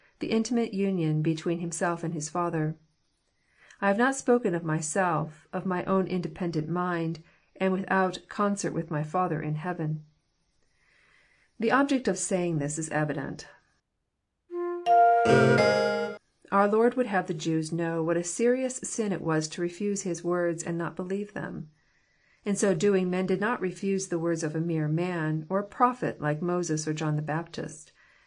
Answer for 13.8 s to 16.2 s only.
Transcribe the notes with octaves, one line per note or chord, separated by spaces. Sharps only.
F4
A#4 F5
A2 C3
G#3 C5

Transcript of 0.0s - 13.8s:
the intimate union between Himself and His Father. I have not spoken of myself, of my own independent mind, and without concert with my Father in heaven." The object of saying this is evident.